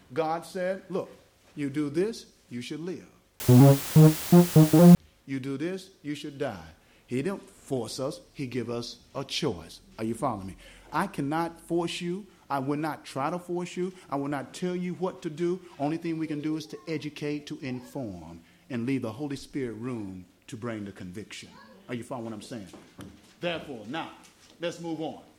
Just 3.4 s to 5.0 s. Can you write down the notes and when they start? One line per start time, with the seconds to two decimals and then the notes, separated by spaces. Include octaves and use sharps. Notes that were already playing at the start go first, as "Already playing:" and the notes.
3.48 B2
3.60 C#3
3.96 D#3
4.32 F3
4.56 D#3
4.73 D#3
4.79 F3